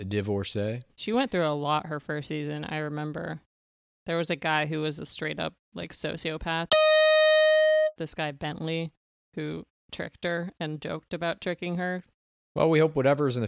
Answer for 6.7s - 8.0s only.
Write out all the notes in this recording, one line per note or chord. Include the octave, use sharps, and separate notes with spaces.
D#5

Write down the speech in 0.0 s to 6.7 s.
divorcee. She went through a lot her first season. I remember there was a guy who was a straight up like sociopath,